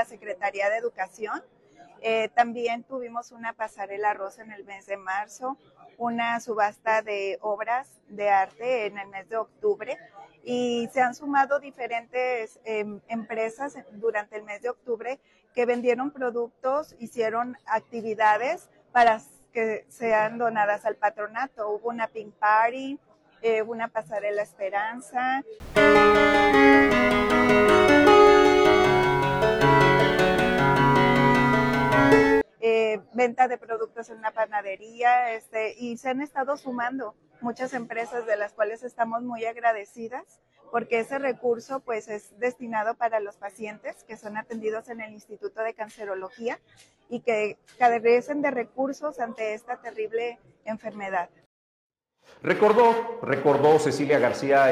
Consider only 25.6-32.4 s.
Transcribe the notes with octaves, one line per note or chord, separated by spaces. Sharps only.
G#3 D4
G#4
G#3 D4
G#4
C#4 G#4
G#2
G#3 B3
G#3
G#2 B3
G#3
G#2 F#4
D4
F#4 G#4
D4
G#4
G#2
C#3
C#3
F#3
A3
C#3 E4
F#3
A3 D4
F#3
F#3 B3
C#3
C#3 B3
F#3
C#3
C#3
A3
C#3
B2 C#4
A4